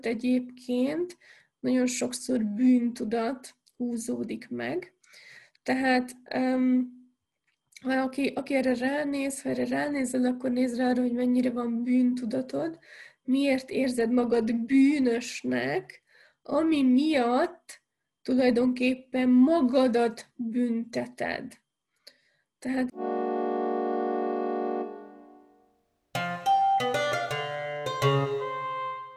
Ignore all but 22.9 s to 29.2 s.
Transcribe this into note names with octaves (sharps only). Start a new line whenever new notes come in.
G#3 A#3 D4 F#4
F3
G5
B3
D4
F5
D3
C5
C#3
C5